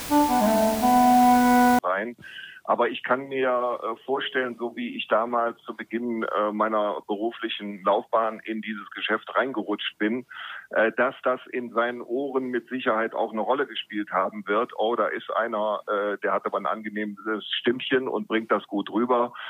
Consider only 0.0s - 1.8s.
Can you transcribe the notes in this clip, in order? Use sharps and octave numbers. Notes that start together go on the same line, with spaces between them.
D4
B3
G#3
A3
B3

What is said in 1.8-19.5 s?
sein. Aber ich kann mir äh, vorstellen, so wie ich damals zu Beginn äh, meiner beruflichen Laufbahn in dieses Geschäft reingerutscht bin, dass das in seinen Ohren mit Sicherheit auch eine Rolle gespielt haben wird. Oh, da ist einer, der hat aber ein angenehmes Stimmchen und bringt das gut rüber.